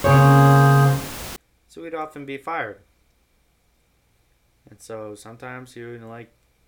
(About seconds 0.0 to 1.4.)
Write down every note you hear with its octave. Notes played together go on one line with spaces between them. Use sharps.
C#3 A#3 C4 G#4 C5 C#5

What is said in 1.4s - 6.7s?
So he'd often be fired. And so sometimes he would like